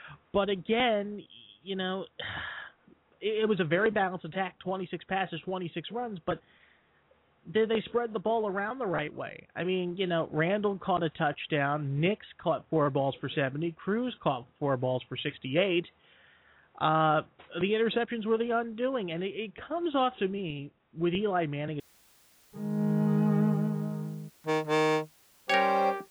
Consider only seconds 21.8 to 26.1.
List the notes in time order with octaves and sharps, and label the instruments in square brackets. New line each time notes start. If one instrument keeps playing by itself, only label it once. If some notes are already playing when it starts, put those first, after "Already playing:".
[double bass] D#3 G#3
[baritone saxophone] D#3
D#3
[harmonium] G3 C#4 C5 [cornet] G4 [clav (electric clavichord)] A#4 C#5 [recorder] G5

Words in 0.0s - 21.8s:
But again, you know, it, was a very balanced attack 26 passes, 26 runs. But did they spread the ball around the right way? I mean, you know, Randle caught a touchdown, Nicks caught four balls for 70, Cruz caught four balls for 68. Uh, the interceptions were the undoing, and it, it comes off to me with Eli Manning,